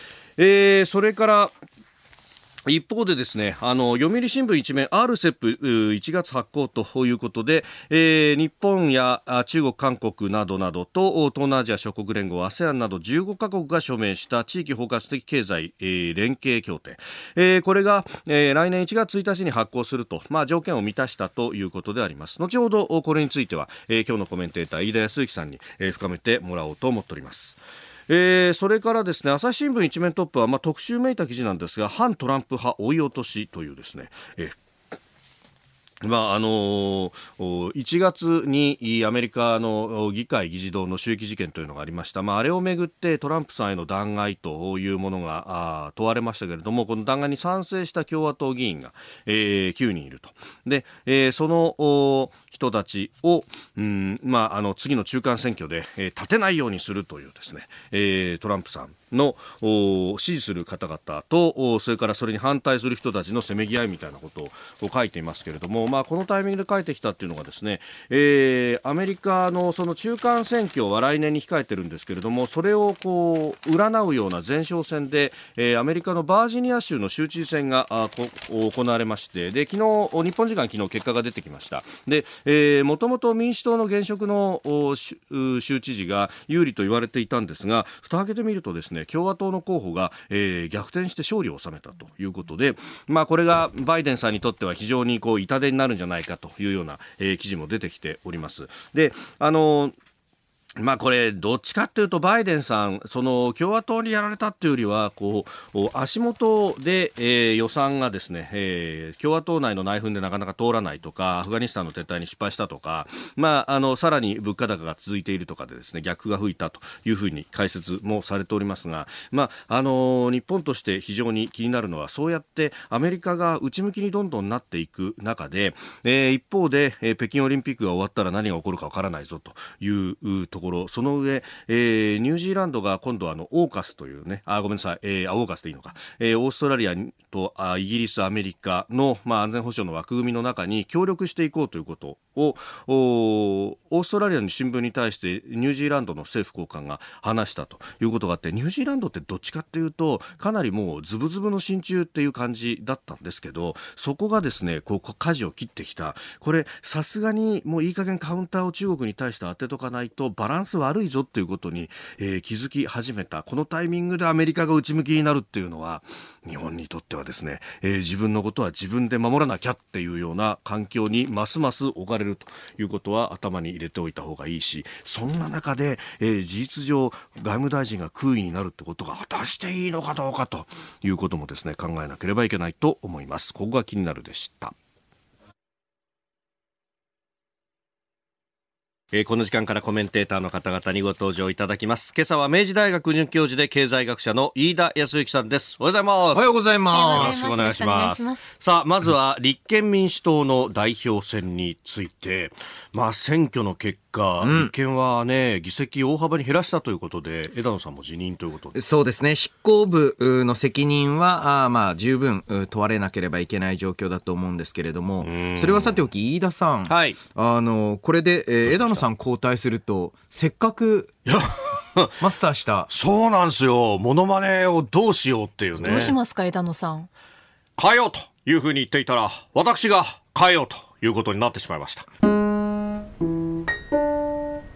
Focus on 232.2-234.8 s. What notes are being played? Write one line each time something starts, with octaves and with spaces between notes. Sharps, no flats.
G#3
E3
A#6
D4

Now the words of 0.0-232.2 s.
えー、それから 一方でですね、あの、読売新聞一面 RCEP1 月発行ということで、えー、日本や中国、韓国などなどと東南アジア諸国連合 ASEAN など15カ国が署名した地域包括的経済、えー、連携協定、えー、これが、えー、来年1月1日に発行すると、まあ、条件を満たしたということであります。後ほどこれについては、えー、今日のコメンテーター飯田康之さんに、えー、深めてもらおうと思っております。えー、それからですね朝日新聞一面トップは、まあ、特集めいた記事なんですが反トランプ派追い落としというですね、えー まああの1月にアメリカの議会議事堂の襲撃事件というのがありました、まあ、あれをめぐってトランプさんへの弾劾というものが問われましたけれどもこの弾劾に賛成した共和党議員が、えー、9人いると。で、えー、その人たちを、うんまあ、あの次の中間選挙で、えー、立てないようにするというですね、えー、トランプさん。の支持する方々とそれからそれに反対する人たちのせめぎ合いみたいなことを書いていますけれども、まあ、このタイミングで書いてきたっていうのがですね、えー、アメリカのその中間選挙は来年に控えてるんですけれどもそれをこう占うような前哨戦で、えー、アメリカのバージニア州の州知事選が行われましてで昨日日本時間昨日結果が出てきました。で、えー、もともと民主党の現職の州知事が有利と言われていたんですが蓋を開けてみるとですねね共和党の候補が、えー、逆転して勝利を収めたということで、まあ、これがバイデンさんにとっては非常にこう痛手になるんじゃないかというような、えー、記事も出てきております。であのーまあこれ、どっちかっていうと、バイデンさん、その共和党にやられたっていうよりは、こう、足元で、えー、予算がですね、えー、共和党内の内紛でなかなか通らないとか、アフガニスタンの撤退に失敗したとか、まあ、あの、さらに物価高が続いているとかでですね、逆が吹いたというふうに解説もされておりますが、まあ、あの、日本として非常に気になるのは、そうやってアメリカが内向きにどんどんなっていく中で、えー、一方で、えー、北京オリンピックが終わったら何が起こるかわからないぞというとところ、その上、えー、ニュージーランドが今度あの、オーカスというね、あ、ごめんなさい、えー、オーカスでいいのか、えー、オーストラリアとあイギリス、アメリカの、まあ、安全保障の枠組みの中に協力していこうということを、おオーストラリアの新聞に対してニュージーランドの政府高官が話したということがあって、ニュージーランドってどっちかっていうと、かなりもうズブズブの真鍮っていう感じだったんですけど、そこがですね、こう、舵を切ってきた。これ、さすがにもういい加減カウンターを中国に対して当てとかないとバラランス悪いぞっていうことに、えー、気づき始めた。このタイミングでアメリカが内向きになるっていうのは、日本にとってはですね、えー、自分のことは自分で守らなきゃっていうような環境にますます置かれるということは頭に入れておいた方がいいし、そんな中で、えー、事実上外務大臣が空位になるってことが果たしていいのかどうかということもですね、考えなければいけないと思います。ここが気になるでした。えー、この時間からコメンテーターの方々にご登場いただきます。今朝は明治大学准教授で経済学者の飯田康之さんです。おはようございます。おはようございます。よろしくお願いします。ますさあ、まずは立憲民主党の代表選について、まあ選挙の結果、うん、立憲はね、議席大幅に減らしたということで、枝野さんも辞任ということで。そうですね。執行部の責任は、あまあ十分問われなければいけない状況だと思うんですけれども、それはさておき、飯田さん。はい。あの、これで、えー、枝野さん交代すると、せっかく、マスターした。そうなんですよ。モノマネをどうしようっていうね。どうしますか、枝野さん？変えようというふうに言っていたら、私が変えようということになってしまいました。